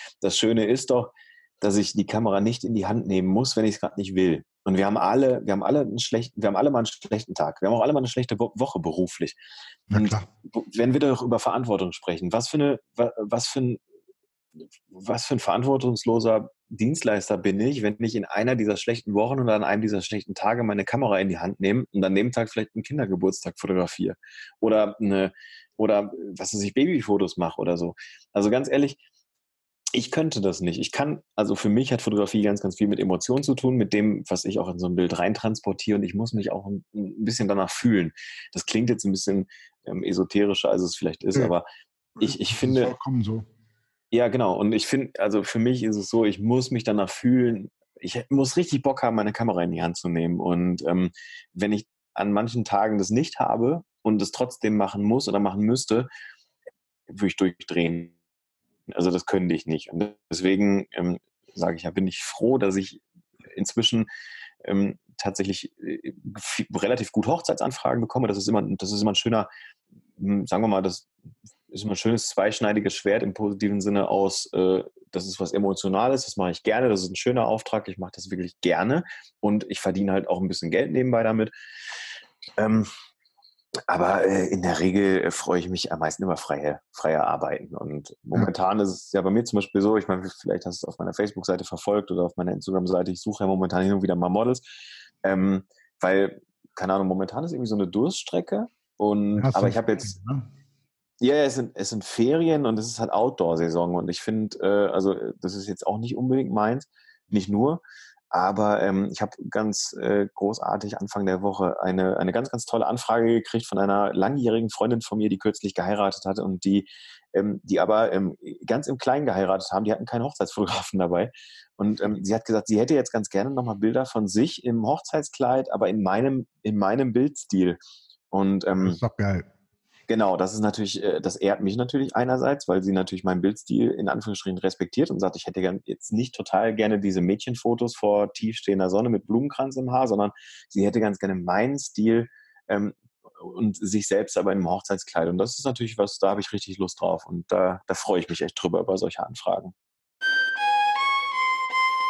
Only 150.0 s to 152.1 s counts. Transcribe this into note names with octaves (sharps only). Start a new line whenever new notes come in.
G6
G#5
C#6
C6
C6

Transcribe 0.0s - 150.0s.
Das Schöne ist doch, dass ich die Kamera nicht in die Hand nehmen muss, wenn ich es gerade nicht will. Und wir haben alle, wir haben alle einen schlechten, wir haben alle mal einen schlechten Tag. Wir haben auch alle mal eine schlechte Woche beruflich. Und wenn wir doch über Verantwortung sprechen, was für eine, was für ein, was für ein verantwortungsloser Dienstleister bin ich, wenn ich in einer dieser schlechten Wochen oder an einem dieser schlechten Tage meine Kamera in die Hand nehme und an dem Tag vielleicht einen Kindergeburtstag fotografiere oder eine oder was weiß ich Babyfotos mache oder so. Also ganz ehrlich, ich könnte das nicht. Ich kann, also für mich hat Fotografie ganz, ganz viel mit Emotionen zu tun, mit dem, was ich auch in so ein Bild reintransportiere und ich muss mich auch ein, ein bisschen danach fühlen. Das klingt jetzt ein bisschen ähm, esoterischer, als es vielleicht ist, ja. aber ich, ich finde. So. Ja, genau. Und ich finde, also für mich ist es so, ich muss mich danach fühlen, ich muss richtig Bock haben, meine Kamera in die Hand zu nehmen. Und ähm, wenn ich an manchen Tagen das nicht habe, und es trotzdem machen muss oder machen müsste, würde ich durchdrehen. Also das könnte ich nicht. Und deswegen ähm, sage ich ja, bin ich froh, dass ich inzwischen ähm, tatsächlich äh, relativ gut Hochzeitsanfragen bekomme. Das ist immer, das ist immer ein schöner, hm, sagen wir mal, das ist immer ein schönes zweischneidiges Schwert im positiven Sinne aus, äh, das ist was Emotionales, das mache ich gerne, das ist ein schöner Auftrag, ich mache das wirklich gerne und ich verdiene halt auch ein bisschen Geld nebenbei damit. Ähm, aber äh, in der Regel äh, freue ich mich am meisten über freie, freie Arbeiten. Und momentan ist es ja bei mir zum Beispiel so, ich meine, vielleicht hast du es auf meiner Facebook-Seite verfolgt oder auf meiner Instagram-Seite, ich suche ja momentan hin und wieder mal Models. Ähm, weil, keine Ahnung, momentan ist irgendwie so eine Durststrecke. Und aber ich habe jetzt. Ne? Ja, es sind, es sind Ferien und es ist halt Outdoor-Saison. Und ich finde, äh, also das ist jetzt auch nicht unbedingt meins, nicht nur. Aber ähm, ich habe ganz äh, großartig Anfang der Woche eine, eine ganz, ganz tolle Anfrage gekriegt von einer langjährigen Freundin von mir, die kürzlich geheiratet hatte und die, ähm, die aber ähm, ganz im Kleinen geheiratet haben. Die hatten keinen Hochzeitsfotografen dabei. Und ähm, sie hat gesagt, sie hätte jetzt ganz gerne nochmal Bilder von sich im Hochzeitskleid, aber in meinem, in meinem Bildstil. Und ähm, das ist doch geil. Genau, das ist natürlich, äh, das ehrt mich natürlich einerseits, weil sie natürlich meinen Bildstil in Anführungsstrichen respektiert und sagt, ich hätte gern, jetzt nicht total gerne diese Mädchenfotos vor tiefstehender Sonne mit Blumenkranz im Haar, sondern sie hätte ganz gerne meinen Stil ähm, und sich selbst aber im Hochzeitskleid. Und das ist natürlich was, da habe ich richtig Lust drauf und da, da freue ich mich echt drüber bei solche Anfragen.